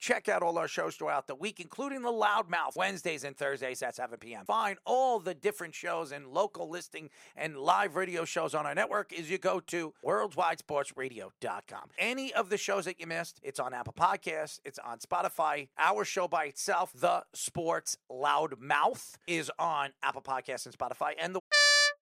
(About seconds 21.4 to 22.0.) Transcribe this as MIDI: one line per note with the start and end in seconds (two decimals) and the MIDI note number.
21.52 21.87 74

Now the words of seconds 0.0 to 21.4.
Check out all our shows throughout the week, including the Loudmouth Wednesdays and Thursdays at 7 p.m. Find all the different shows and local listing and live radio shows on our network as you go to worldwidesportsradio.com. Any of the shows that you missed, it's on Apple Podcasts, it's on Spotify. Our show by itself, The Sports Loudmouth, is on Apple Podcasts and Spotify, and the